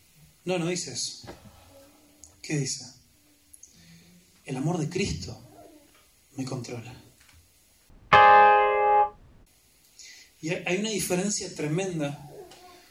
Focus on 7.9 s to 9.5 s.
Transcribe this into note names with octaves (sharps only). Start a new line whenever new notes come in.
G#4 C5 D5 D#5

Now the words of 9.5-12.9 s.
Y hay una diferencia tremenda